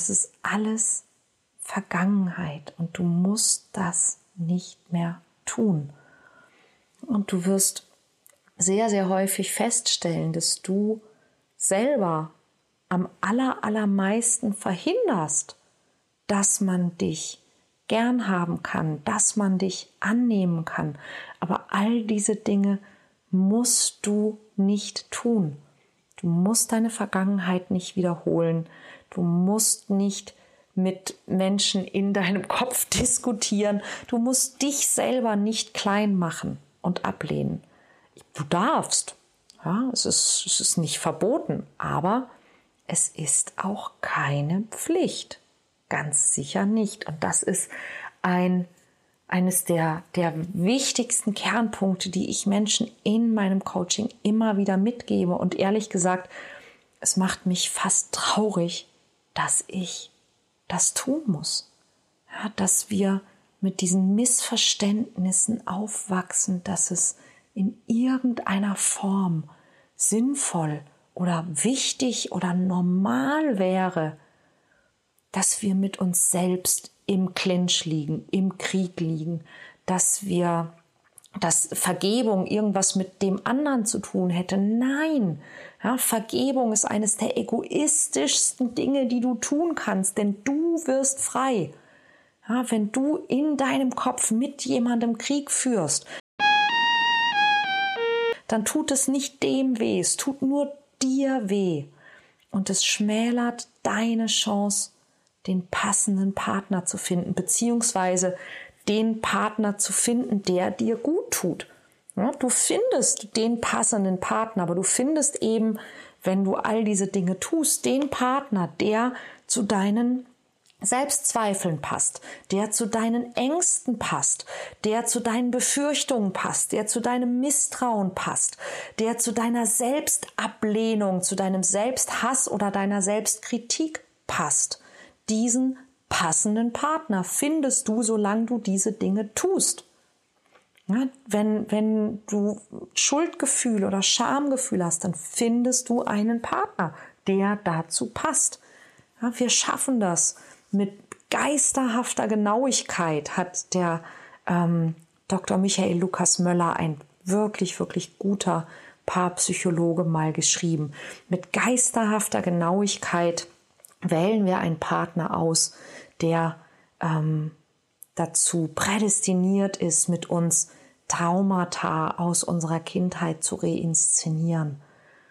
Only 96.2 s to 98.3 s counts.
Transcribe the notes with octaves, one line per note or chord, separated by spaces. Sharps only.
G#5
A#5
G#5
G5
A#4